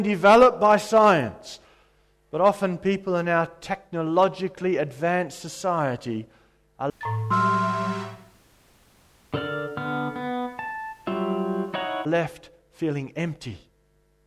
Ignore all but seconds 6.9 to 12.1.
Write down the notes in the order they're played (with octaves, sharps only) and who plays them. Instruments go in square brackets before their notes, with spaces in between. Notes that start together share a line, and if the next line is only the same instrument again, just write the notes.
[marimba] A2 A#5 A6
[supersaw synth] F#3 G3 E5 [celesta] C6 E6 F6
[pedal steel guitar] D3 A4 A#4 D5 F6
D3 B3 F6
B3
A5
F#3 G3 F4 E5
D#4 E4 C#5 F#5 A#5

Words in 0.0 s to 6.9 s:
developed by science. But often people in our technologically advanced society are